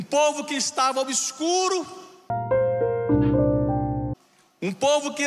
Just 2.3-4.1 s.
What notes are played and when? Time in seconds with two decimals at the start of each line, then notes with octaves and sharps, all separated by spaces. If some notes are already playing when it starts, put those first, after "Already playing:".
Already playing: A#2 G3 F5 A#5
2.51 C5
2.81 A#4
3.09 C2 A#2 A#3 D4
3.33 C5
3.38 D5
3.68 G5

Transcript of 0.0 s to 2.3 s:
povo que estava obscuro,